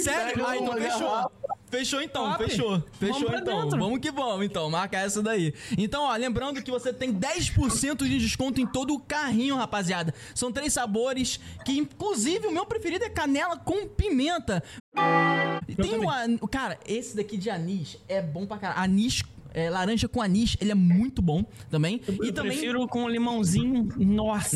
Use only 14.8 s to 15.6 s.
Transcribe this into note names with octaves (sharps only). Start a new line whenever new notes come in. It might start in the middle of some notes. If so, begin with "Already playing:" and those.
E3 C#4 G4 G#5 D6 A6